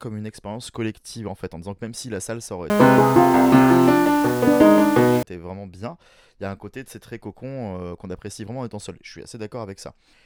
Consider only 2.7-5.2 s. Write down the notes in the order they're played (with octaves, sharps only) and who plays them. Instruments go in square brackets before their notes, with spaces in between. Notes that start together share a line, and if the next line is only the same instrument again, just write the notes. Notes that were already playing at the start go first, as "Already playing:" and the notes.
Already playing: [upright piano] G#3
[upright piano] C3 [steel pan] B4
[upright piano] C3 [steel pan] G#4
[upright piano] C3 [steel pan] F4
[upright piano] C2
C3
F3
D4
D4
B2
B3
[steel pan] D4
[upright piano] G#3 [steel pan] D#4
[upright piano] D4
B2